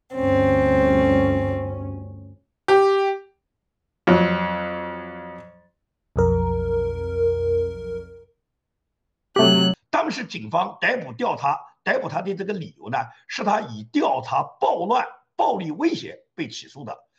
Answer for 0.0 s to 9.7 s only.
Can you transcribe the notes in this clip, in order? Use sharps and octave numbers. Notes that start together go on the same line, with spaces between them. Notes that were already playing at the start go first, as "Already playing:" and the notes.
G1 D2 C4 C#4
G4
F2 F#3
B1 F2 A#4
C3 F#3 A3 G4 F#6